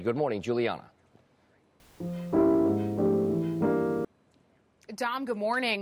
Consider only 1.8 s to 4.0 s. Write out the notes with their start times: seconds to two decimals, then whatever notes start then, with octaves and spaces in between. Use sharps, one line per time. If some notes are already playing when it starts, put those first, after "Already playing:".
2.00 F3
2.33 A#3 C#4 E4 G4
2.65 G#2
2.97 F3 A3 D4 G4
3.29 E3
3.61 G3 A#3 D4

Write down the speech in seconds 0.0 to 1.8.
Good morning, Julianna.